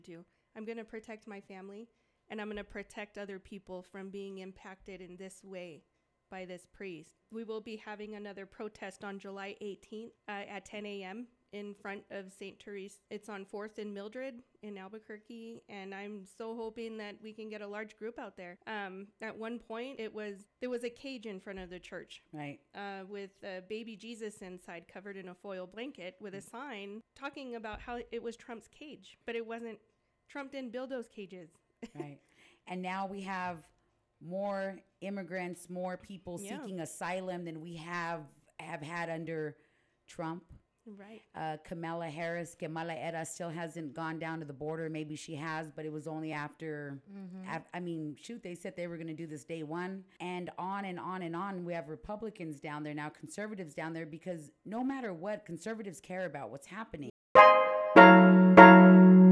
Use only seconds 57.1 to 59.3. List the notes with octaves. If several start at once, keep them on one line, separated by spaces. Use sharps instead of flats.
C5 D#5 G#5 C6
F#3 E4 A4 C#5 F5 A#5
F#3 E4 A4 C#5 F5 A#5